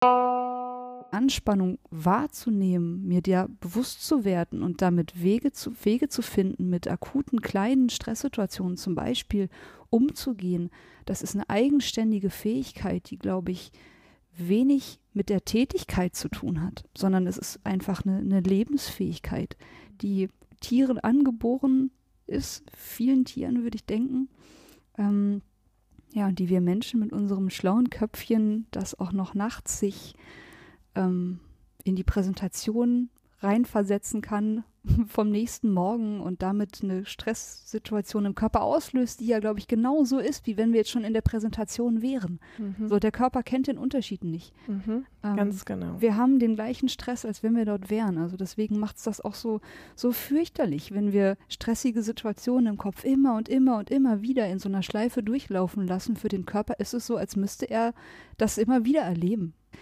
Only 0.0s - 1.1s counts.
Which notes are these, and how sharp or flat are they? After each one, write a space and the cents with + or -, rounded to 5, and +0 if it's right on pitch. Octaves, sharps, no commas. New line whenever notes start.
B3 +10